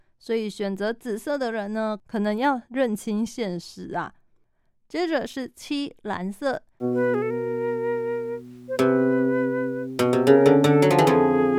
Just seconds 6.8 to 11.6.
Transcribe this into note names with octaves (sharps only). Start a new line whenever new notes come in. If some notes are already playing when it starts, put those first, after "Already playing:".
Already playing: B2
B4
G#4
A4
A#4
C5
C3 B4
B2
C3
C#3 A#4
D3
D3 A4
F#3
F3
E3 G4 G#4
F2 F3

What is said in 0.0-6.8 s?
所以选择紫色的人呢，可能要认清现实啊。接着是七蓝色，